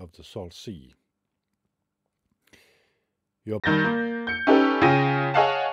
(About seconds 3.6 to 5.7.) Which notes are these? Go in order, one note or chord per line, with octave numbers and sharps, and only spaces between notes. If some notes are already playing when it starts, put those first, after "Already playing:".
G2 D#3 G6 A6 A#6
A#3
G6 C#7
C#4 D#4 G4 A4 B4
C#3 F4 G5 A#6 D#7
G#4 C#5 D#5 F5 F#5 A5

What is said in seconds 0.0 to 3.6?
of the Salt Sea your